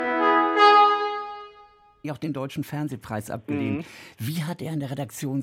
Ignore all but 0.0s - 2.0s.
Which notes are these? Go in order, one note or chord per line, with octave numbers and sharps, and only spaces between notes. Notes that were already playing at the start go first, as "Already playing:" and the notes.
Already playing: B3 E4
G#4
G#4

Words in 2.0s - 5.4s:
ja auch den Deutschen Fernsehpreis abgelehnt. Mhm. Wie hat er in der Redaktion